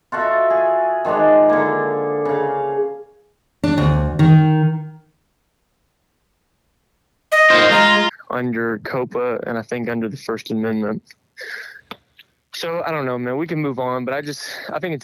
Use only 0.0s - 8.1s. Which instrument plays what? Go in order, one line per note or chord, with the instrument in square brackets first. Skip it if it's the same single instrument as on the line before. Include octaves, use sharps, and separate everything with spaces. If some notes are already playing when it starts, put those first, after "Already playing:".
[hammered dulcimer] F4 F#4 A4 E5
G#4
D#3 F3 G#3 D4
D3 A#3
C#3 F5
[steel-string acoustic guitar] D4
D2
D#3
[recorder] D#5
[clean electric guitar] A#3 D#4 C5 [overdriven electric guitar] F4
[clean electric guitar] G#3 [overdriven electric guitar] F4 [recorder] A#5